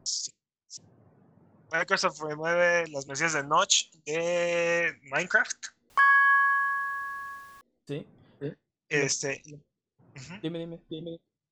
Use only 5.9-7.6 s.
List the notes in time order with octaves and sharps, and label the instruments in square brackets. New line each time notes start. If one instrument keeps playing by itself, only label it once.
[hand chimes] C#6 G#6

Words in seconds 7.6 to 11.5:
Sí. Este, uh -huh. dime, dime, dime.